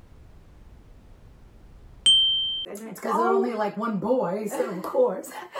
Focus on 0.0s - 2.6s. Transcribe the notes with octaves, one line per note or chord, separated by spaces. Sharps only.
G7